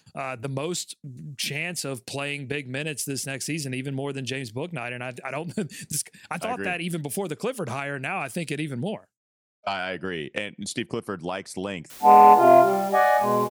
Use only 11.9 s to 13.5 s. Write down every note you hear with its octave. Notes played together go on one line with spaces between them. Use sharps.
G#3 B3 D4
C3 F4
G3
D5 D#5 F#5 G#5
B2 G#3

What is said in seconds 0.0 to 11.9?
uh, the most chance of playing big minutes this next season, even more than James Bouknight. And I, I don't, this, I thought I that even before the Clifford hire. Now I think it even more. I agree. And Steve Clifford likes length.